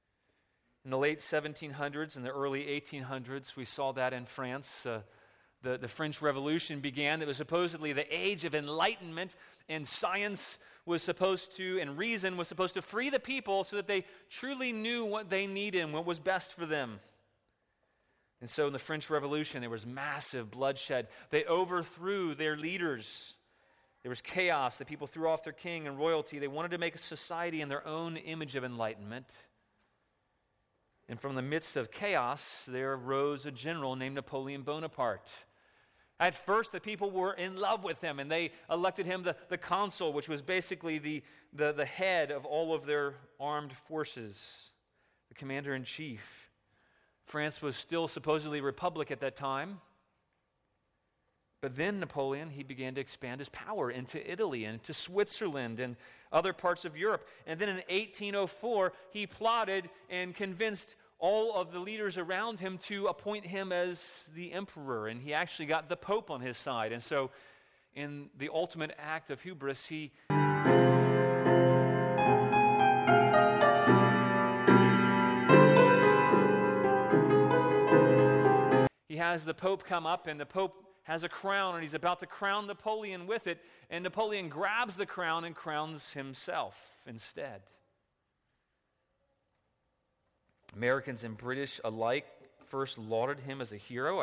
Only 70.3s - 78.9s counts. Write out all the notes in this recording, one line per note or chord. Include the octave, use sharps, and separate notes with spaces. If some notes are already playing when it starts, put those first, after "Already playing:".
Already playing: D3 G3 G#5
C3 F3 G#3
C3 F3 G#3
G#5
B2 G#3 G5
G#5
G5
B2 G#3 F5
D#5
D5
B2 G3
B2 G3
D3 G3 C5
B4
G#4
D3 G3
G4
C3 D#3 G#3 G#4
G#4
B4
G#4
C5
C3 D#3 G#3 B4
G#4
G4
C3 G#4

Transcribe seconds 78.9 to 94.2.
he has the Pope come up, and the Pope has a crown, and he's about to crown Napoleon with it. And Napoleon grabs the crown and crowns himself instead. Americans and British alike first lauded him as a hero.